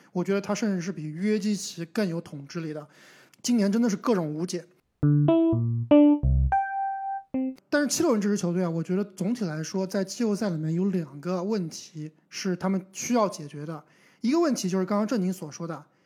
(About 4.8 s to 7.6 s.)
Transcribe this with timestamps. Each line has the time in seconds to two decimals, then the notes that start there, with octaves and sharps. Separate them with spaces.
5.03 D3
5.28 E4
5.53 A#2
5.91 D4
6.23 C2
6.52 G5
7.34 C4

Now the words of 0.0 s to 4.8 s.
我觉得他甚至是比约基奇更有统治力的。今年真的是各种无解。